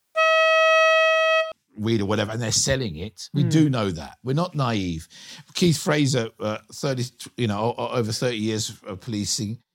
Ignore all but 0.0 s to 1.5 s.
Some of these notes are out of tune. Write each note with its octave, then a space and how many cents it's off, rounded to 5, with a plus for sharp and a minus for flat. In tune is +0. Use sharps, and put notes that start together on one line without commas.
E5 -45